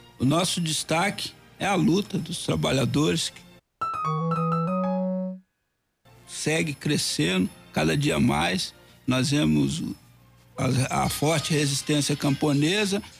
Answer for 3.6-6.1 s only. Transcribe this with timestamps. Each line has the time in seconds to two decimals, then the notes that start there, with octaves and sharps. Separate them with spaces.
3.81 E6
3.94 D#6
4.04 D#3 C#6
4.20 E3
4.31 E6
4.36 E3 D#6
4.52 E6
4.67 F#3 D#6
4.84 G#5